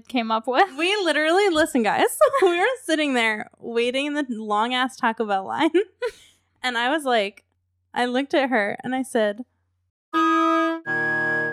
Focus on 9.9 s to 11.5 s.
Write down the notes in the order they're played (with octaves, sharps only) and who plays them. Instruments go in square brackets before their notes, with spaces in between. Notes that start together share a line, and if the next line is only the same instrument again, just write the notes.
[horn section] E4 [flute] D#6
[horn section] A#2 D#3 [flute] G#6